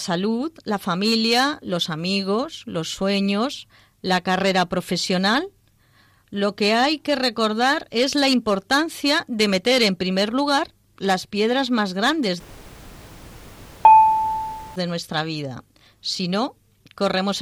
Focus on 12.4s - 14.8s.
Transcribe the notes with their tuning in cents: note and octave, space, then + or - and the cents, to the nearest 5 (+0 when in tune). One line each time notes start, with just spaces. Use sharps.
A5 -5